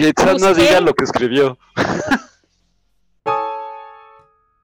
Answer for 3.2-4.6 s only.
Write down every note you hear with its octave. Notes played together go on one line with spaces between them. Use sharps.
A4 C#5 G#5 A5 D#6